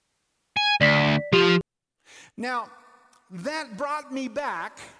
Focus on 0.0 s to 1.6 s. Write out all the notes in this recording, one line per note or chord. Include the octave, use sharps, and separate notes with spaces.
G#5
D2 D5 B6
F3 F4 G4 F7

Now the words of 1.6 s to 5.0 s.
Now, that brought me back